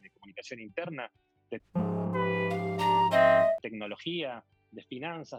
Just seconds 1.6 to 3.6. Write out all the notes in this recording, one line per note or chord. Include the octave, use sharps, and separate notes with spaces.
G#2 F3 G#3
G4 B4
F5
D4 A#5
C4 D#5 E5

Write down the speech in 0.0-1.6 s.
de comunicación interna, de